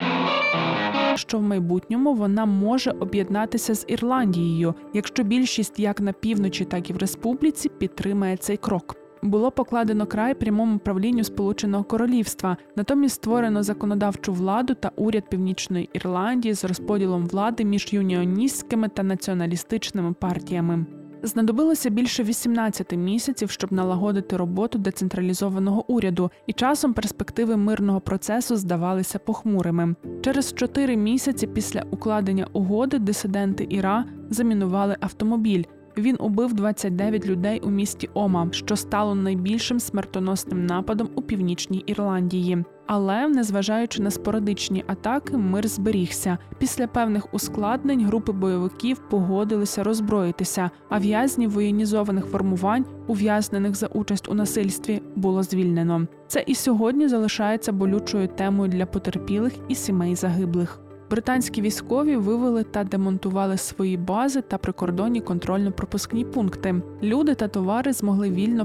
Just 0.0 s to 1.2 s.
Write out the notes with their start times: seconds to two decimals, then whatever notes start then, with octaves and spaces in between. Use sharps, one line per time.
0.01 F2 B2
0.26 C#5 D5
0.42 D5
0.54 E2 C3
0.75 G#2
0.94 C#4 D#4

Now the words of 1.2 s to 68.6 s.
що в майбутньому вона може об'єднатися з Ірландією, якщо більшість як на півночі, так і в республіці підтримає цей крок. Було покладено край прямому правлінню Сполученого Королівства, натомість створено законодавчу владу та уряд Північної Ірландії з розподілом влади між юніоністськими та націоналістичними партіями. Знадобилося більше 18 місяців, щоб налагодити роботу децентралізованого уряду, і часом перспективи мирного процесу здавалися похмурими. Через чотири місяці після укладення угоди дисиденти Іра замінували автомобіль. Він убив 29 людей у місті Ома, що стало найбільшим смертоносним нападом у північній Ірландії. Але, незважаючи на спорадичні атаки, мир зберігся. Після певних ускладнень групи бойовиків погодилися роззброїтися, а в'язнів воєнізованих формувань, ув'язнених за участь у насильстві, було звільнено. Це і сьогодні залишається болючою темою для потерпілих і сімей загиблих. Британські військові вивели та демонтували свої бази та прикордонні контрольно-пропускні пункти. Люди та товари змогли вільно